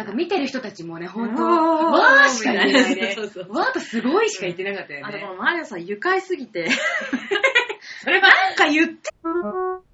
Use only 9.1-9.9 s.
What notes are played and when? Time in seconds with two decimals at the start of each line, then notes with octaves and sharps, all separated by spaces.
9.25 E4
9.34 F4
9.43 G#3
9.52 F#4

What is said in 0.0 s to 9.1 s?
なんか見てる人たちもね、ほんと、うわーしか言ってないねそうそう。そうわーとすごいしか言ってなかったよあとこね。のマリオさん愉快すぎて、それは、なんか言って